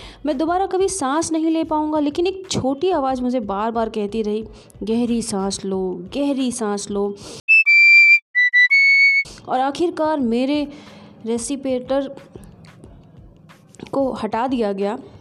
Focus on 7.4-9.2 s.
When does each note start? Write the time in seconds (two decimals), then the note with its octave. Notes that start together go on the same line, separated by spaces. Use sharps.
7.49 E7
7.66 D7
8.35 B6
8.53 B6
8.71 C#7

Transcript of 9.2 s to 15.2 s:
और आखिरकार मेरे रेसिपेटर को हटा दिया गया।